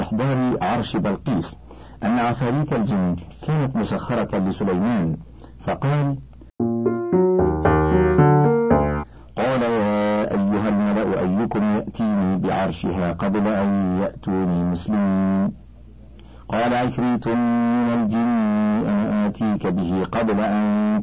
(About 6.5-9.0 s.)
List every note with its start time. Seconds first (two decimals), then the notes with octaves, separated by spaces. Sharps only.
6.60 A#2
6.86 F4
7.12 F#3
7.39 D#2
7.65 D#2
7.92 F#3
8.18 D3
8.44 A#3
8.70 D2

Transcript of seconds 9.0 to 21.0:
قال يا أيها الملأ أيكم يأتيني بعرشها قبل أن يأتوني مسلمين. قال عفريت من الجن أنا آتيك به قبل أن